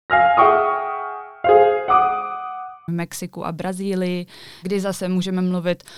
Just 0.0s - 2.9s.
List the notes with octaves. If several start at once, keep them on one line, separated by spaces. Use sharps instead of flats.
F5 G#5 F6 A#6
G#4 E5 F#5 G5 C#6 D#6
G#4 C5 F5
F#5 D6 D#6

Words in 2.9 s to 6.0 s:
v Mexiku a Brazílii, kdy zase můžeme mluvit